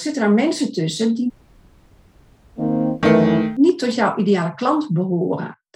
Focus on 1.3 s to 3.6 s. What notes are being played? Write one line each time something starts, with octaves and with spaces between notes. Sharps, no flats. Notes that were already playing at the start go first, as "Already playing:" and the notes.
D#3 A#3 C4
F#2 D#3 E3 A3 E4